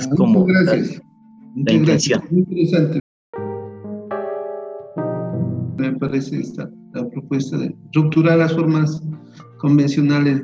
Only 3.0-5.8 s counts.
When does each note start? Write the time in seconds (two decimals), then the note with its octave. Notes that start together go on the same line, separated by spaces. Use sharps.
3.34 G#2 G4 A#4
3.84 G#3
4.11 G4 G#4 C#5 D5 E5 G#5
4.96 B2 D3 F3 D#4 G4
5.32 G2 B2 D#3 E3 F#3 G3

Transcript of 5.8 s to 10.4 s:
me parece esta la propuesta de rupturar las formas convencionales